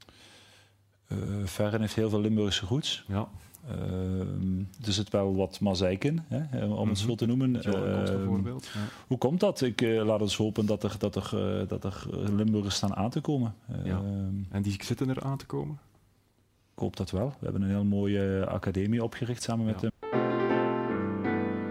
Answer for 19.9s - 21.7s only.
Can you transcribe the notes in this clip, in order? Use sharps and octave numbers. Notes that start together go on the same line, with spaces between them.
A4
B2 A3 C4 F4 G4
F4
G4
B2 A3 C4 F4 A4
G2 E3 A3
G2 E3 A3 B3 B4